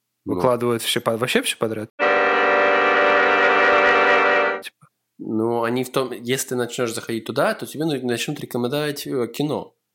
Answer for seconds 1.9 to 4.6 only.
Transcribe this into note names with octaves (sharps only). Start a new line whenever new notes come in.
G#2 G3 A#3 B3 D4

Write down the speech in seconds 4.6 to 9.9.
Типа? Ну, они в том... Если ты начнешь заходить туда, то тебе ну- начнут рекомендовать э, кино.